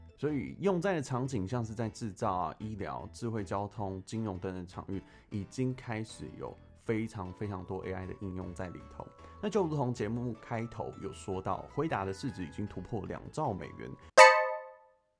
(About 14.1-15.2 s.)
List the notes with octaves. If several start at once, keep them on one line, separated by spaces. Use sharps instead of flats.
C5 D#5 A5 B5 C#7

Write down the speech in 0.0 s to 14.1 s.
所以用在的场景像是在制造啊、医疗、智慧交通、金融等等场域，已经开始有非常非常多 AI 的应用在里头。那就如同节目开头有说到，辉达的市值已经突破两兆美元，